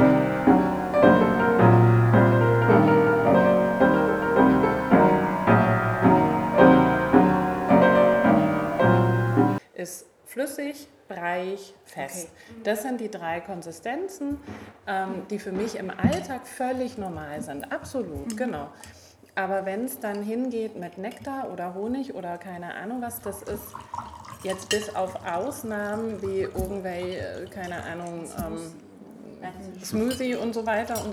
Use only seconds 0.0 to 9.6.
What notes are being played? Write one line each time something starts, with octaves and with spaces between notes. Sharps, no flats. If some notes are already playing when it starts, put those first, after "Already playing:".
Already playing: C2 C3 D#3 G3 D5
D#2 D3 F#3
D5
F#1 F#2 D3 G3 C5
A4
A#4
A#1 A#2 F#3
C2 A#2 G3 C5
C5
A#4
A#4
A1 G2 D#3 G3 A4
A#4
A#4
F#1 F#2 F#3 D5
C5
D5
D#2 D#3 G3 C5
A#4
A4
A#4
D2 C3 D#3 G3 C5
A4
G1 F#2 D#3 F#3 A#4
A#1 A2 F#3
F#1 F#2 D#3 F#3
D5
D2 C3 D#3 F#3 C5
D#2 D3 F#3
F#1 F#2 F#3 D5
C5
D5
A1 G2 D#3
C2 A#2 F#3 C5
D3 G3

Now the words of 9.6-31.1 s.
ist flüssig, breiig, fest. Das sind die drei Konsistenzen, ähm, die für mich im Alltag völlig normal sind. Absolut, genau. Aber wenn es dann hingeht mit Nektar oder Honig oder keine Ahnung was, das ist jetzt bis auf Ausnahmen wie irgendwelche, äh, keine Ahnung, ähm, Smoothie und so weiter und